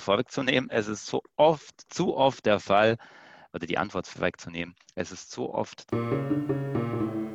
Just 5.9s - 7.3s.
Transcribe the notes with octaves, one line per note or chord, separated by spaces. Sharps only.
A#2
C#3
D3
C#3
A#2
A#2
A2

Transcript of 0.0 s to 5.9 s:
vorwegzunehmen, es ist so oft, zu oft der Fall, oder die Antwort vorwegzunehmen, es ist so oft